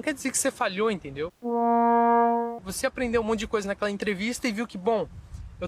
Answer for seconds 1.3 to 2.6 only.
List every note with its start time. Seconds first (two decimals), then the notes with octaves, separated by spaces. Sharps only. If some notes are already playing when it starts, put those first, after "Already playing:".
1.45 A#3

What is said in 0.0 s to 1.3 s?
quer dizer que você falhou, entendeu?